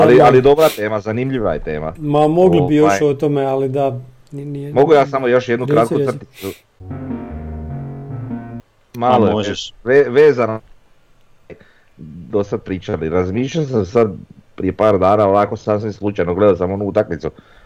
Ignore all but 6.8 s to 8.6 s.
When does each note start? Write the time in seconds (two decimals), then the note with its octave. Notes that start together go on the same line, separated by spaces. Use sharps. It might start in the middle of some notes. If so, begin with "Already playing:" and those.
Already playing: F#2
6.90 C#3 C4
7.10 A#3
7.30 D#2
7.70 C#3
8.10 A#2 C4
8.30 A#3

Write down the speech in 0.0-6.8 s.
Ali, da. ali dobra tema, zanimljiva je tema. Ma mogli bi još Ovaj. o tome, ali da, ni- nije... Mogu ja samo još jednu kratku crticu?